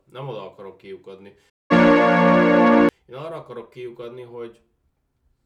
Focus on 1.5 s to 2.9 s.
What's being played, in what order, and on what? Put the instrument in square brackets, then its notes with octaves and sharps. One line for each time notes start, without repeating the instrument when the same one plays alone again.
[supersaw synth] F3 A#3 D4 C#5